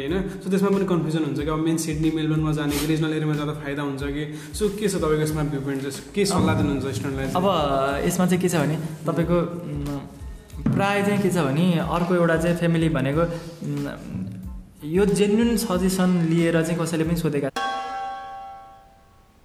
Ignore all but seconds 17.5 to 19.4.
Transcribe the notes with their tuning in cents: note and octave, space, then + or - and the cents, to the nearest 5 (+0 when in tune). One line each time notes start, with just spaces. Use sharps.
C#5 +0 E5 +25 G5 +0